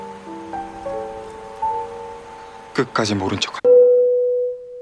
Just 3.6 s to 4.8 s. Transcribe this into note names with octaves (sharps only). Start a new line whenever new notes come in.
B4